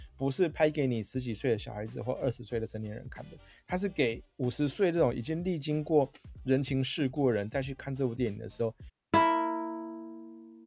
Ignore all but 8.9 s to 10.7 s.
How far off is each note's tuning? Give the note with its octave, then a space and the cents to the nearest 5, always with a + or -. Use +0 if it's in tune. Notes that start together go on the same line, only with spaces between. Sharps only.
A#3 -15 E4 +0